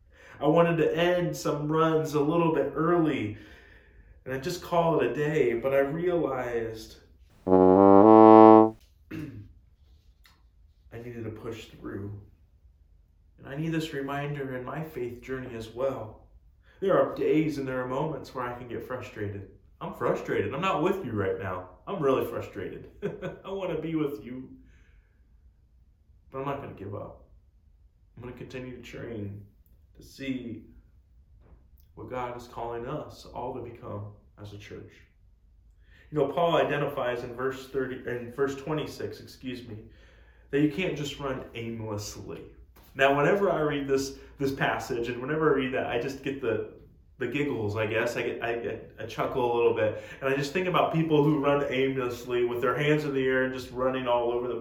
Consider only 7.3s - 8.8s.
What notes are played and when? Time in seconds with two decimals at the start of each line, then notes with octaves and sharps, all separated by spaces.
7.47 F#2
7.76 G2
8.03 A2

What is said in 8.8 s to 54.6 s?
I needed to push through. And I need this reminder in my faith journey as well. There are days and there are moments where I can get frustrated. I'm frustrated. I'm not with you right now. I'm really frustrated. I want to be with you. But I'm not going to give up. I'm going to continue to train to see what God is calling us all to become as a church. You know, Paul identifies in verse 30 in verse 26, excuse me, that you can't just run aimlessly. Now, whenever I read this this passage and whenever I read that, I just get the the giggles, I guess. I get, I get, I chuckle a little bit, and I just think about people who run aimlessly with their hands in the air and just running all over the